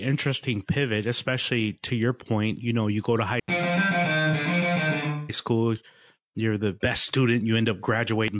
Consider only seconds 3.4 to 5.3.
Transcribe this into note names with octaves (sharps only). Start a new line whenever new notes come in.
F3
F3
G3
F3
D#3
D3
F3
F3
D#3
D3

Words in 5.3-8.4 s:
school, you're the best student, you end up graduating